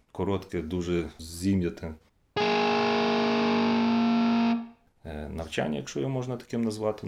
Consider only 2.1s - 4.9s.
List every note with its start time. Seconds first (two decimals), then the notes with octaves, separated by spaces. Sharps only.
2.37 A#3 G#4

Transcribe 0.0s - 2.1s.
коротке, дуже зім'яте